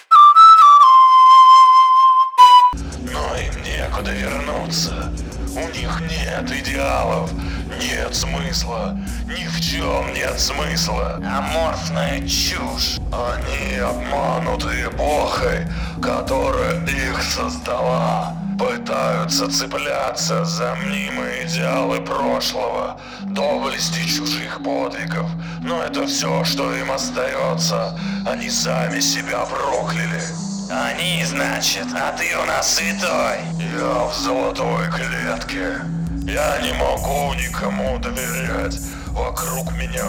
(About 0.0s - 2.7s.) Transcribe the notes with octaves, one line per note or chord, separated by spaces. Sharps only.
E6
D6
E6
E6
D6
D6
C6
B5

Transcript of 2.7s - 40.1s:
Но им некуда вернуться. У них нет идеалов, нет смысла, ни в чем нет смысла. Аморфная чушь. Они обмануты эпохой, которая их создала. Пытаются цепляться за мнимые идеалы прошлого, доблести чужих подвигов. Но это все, что им остается. Они сами себя прокляли. Они, значит, а ты у нас святой. Я в золотой клетке. Я не могу никому доверять. Вокруг меня